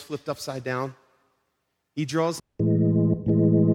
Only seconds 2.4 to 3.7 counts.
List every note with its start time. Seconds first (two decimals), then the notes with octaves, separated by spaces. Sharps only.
2.59 A2 E3 G#3
3.26 A2 E3 G#3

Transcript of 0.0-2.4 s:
flipped upside down. He draws